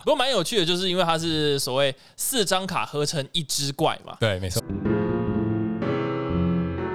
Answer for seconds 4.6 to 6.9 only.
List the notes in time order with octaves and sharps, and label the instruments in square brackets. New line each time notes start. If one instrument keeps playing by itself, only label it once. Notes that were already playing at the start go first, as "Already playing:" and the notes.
Already playing: [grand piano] C3 D#3 G3 B3 E4
[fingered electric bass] G2
[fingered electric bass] A2 [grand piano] C#3 F3 G#3
[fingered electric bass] A#2
G#2
A2
[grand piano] C3 E3 G#3 C#4
[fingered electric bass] F2
[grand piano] F#3 A3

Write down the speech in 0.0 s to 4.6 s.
不过蛮有趣的，就是因为它是所谓四张卡合成一只怪嘛。对，没错。